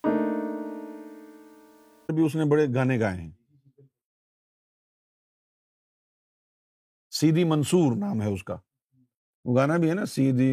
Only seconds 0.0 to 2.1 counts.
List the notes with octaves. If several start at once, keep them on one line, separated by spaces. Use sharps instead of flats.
A3 A#3 D4 D#4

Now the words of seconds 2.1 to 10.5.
بھی اس نے بڑے گانے گائے ہیں۔ سیدھی منصور نام ہے اس کا۔ وہ گانا بھی ہے نا، سیدھی